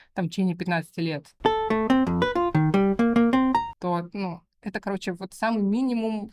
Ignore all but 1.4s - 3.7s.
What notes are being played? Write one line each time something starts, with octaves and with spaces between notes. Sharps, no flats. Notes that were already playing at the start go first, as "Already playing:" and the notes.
A4
A3
C4
F2
B4
F4
D#3
G3
A#3
A#3
C4
A#5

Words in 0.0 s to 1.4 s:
там в течение 15 лет,